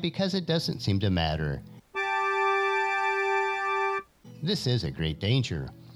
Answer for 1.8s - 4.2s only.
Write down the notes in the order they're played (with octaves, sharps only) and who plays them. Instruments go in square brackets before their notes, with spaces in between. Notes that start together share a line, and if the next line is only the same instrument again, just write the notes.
[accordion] G4 A5 D6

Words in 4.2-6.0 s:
This is a great danger.